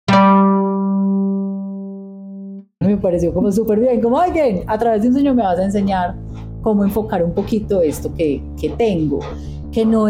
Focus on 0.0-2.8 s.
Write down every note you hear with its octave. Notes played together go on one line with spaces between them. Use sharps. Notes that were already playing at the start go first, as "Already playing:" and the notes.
G3 D5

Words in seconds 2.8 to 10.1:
mí me pareció como súper bien, como, alguien a través de un sueño me vas a enseñar cómo enfocar un poquito esto que, que tengo que no